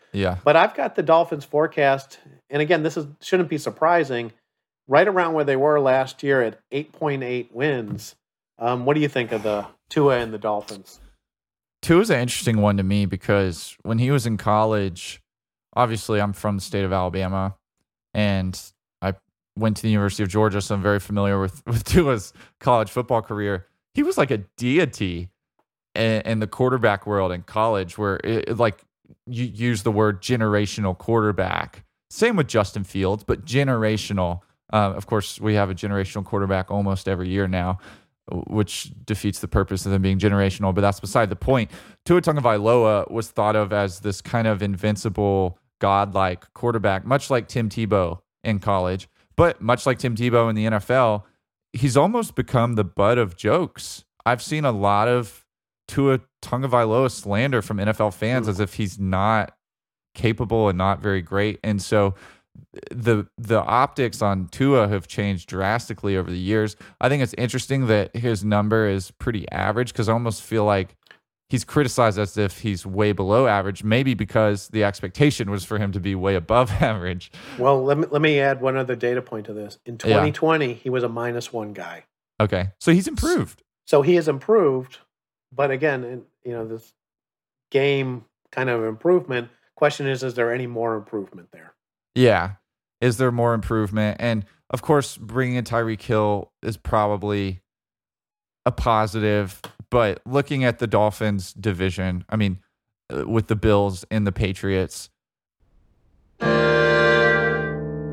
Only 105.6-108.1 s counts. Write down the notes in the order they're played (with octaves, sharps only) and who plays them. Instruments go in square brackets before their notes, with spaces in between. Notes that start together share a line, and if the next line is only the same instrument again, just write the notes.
[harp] D2 D#3 [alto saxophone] A#3 [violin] F4 D5 [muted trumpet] G4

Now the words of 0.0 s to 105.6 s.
Yeah. But I've got the Dolphins forecast and again this is shouldn't be surprising right around where they were last year at 8.8 wins. Um, what do you think of the Tua and the Dolphins? Tua is an interesting one to me because when he was in college, obviously I'm from the state of Alabama, and went to the University of Georgia, so I'm very familiar with with Tua's college football career. He was like a deity in, in the quarterback world in college, where it, like you use the word generational quarterback. Same with Justin Fields, but generational. Uh, of course, we have a generational quarterback almost every year now, which defeats the purpose of them being generational. But that's beside the point. Tua Tagovailoa was thought of as this kind of invincible, godlike quarterback, much like Tim Tebow in college, but much like Tim Tebow in the NFL. He's almost become the butt of jokes. I've seen a lot of Tua Tagovailoa slander from NFL fans as if he's not capable and not very great. And so the the optics on Tua have changed drastically over the years. I think it's interesting that his number is pretty average because I almost feel like he's criticized as if he's way below average, maybe because the expectation was for him to be way above average. Well, let me let me add one other data point to this. In 2020, yeah. he was a minus one guy. Okay, so he's improved. So he has improved, but again, you know this game kind of improvement. Question is, is there any more improvement there? Yeah. Is there more improvement? And of course, bringing in Tyreek Hill is probably a positive. But looking at the Dolphins division, I mean, uh, with the Bills and the Patriots,